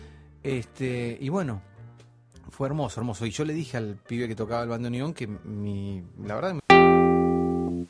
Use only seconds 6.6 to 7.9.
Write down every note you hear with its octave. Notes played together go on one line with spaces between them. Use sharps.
F2 G4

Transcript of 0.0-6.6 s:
Este, y bueno, fue hermoso, hermoso. Y yo le dije al pibe que tocaba el bandoneón que mi, la verdad me